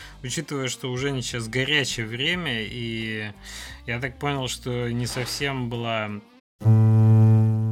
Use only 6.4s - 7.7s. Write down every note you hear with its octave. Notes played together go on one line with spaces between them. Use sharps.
A2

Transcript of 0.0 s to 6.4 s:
учитывая, что уже сейчас горячее время, и я так понял, что не совсем была